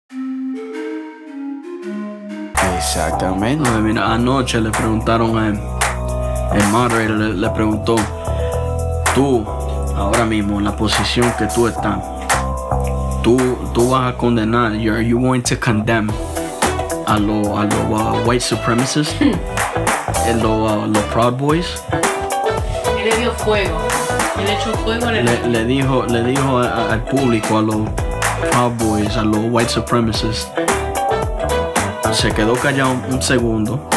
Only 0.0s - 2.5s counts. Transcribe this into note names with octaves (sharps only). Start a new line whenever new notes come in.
C4
A4
D#4
C#4
F4
G#3
D#4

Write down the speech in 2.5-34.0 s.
Exactamente. Mira, anoche le preguntaron a el moderator le, le preguntó, tú, ahora mismo, en la posición que tú estás, tú, tú vas a condenar, you're, you going to condemn a los a lo, uh, white supremacists, a los uh, los Proud Boys. Él le dio fuego. Él echó fuego en el. Le, le dijo, le dijo a- a- al público, a los Proud Boys, a los white supremacists. Se quedó callado un, un segundo.